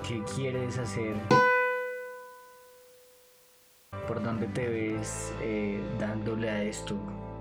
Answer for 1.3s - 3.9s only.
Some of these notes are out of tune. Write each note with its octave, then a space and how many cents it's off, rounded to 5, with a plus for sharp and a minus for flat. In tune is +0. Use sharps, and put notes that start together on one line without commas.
B4 +20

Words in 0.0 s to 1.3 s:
¿Qué quieres hacer?